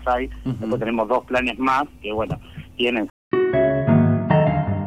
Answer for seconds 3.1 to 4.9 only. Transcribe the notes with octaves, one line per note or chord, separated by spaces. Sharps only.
F#4
C#2 C#3 C#5 E5
G#2 D#3 E3 F#3 A#3 B3
E2 D#3 F#3 A4 D#5 A#5
D#2 D3 F5
G2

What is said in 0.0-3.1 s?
hay. Ujú. Después tenemos dos planes más que, bueno, tienen